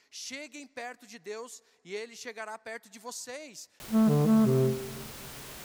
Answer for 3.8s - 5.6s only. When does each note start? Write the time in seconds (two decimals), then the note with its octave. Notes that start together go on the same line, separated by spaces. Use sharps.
3.91 A3
4.09 D3
4.27 A3
4.46 C3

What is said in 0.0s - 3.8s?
Cheguem perto de Deus e Ele chegará perto de vocês.